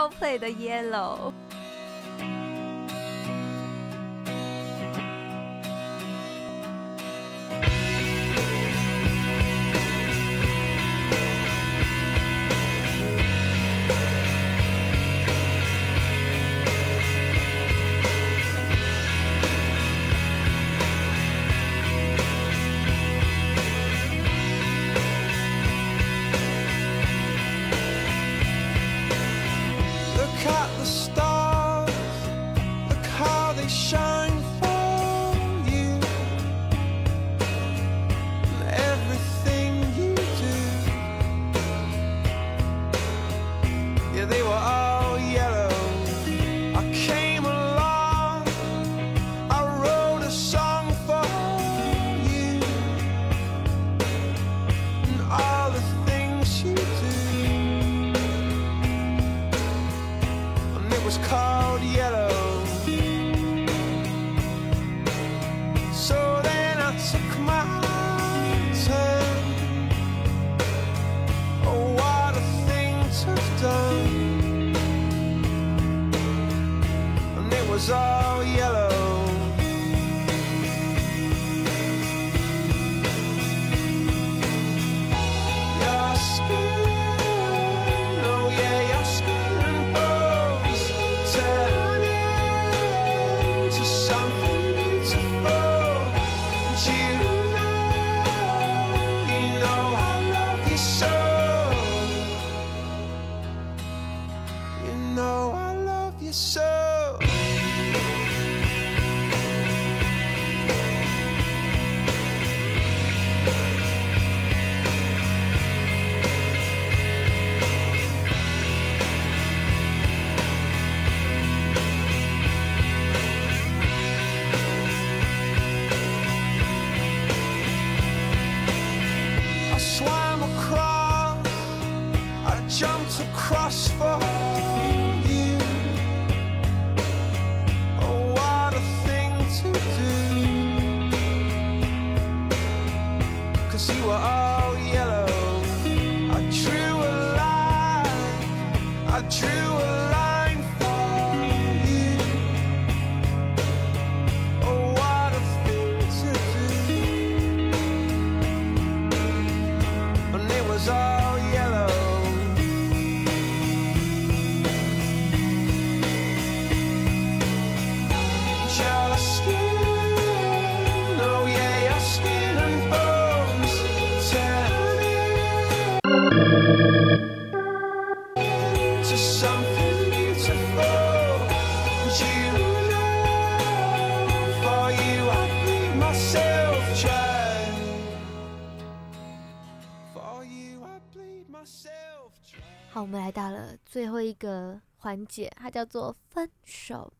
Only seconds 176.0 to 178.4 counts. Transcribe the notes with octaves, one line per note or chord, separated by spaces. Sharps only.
G3 C#4 C5 F6
A2 D#3 E3 D5 G#6
G4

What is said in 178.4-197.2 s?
们来到了最后一个环节，它叫做分手。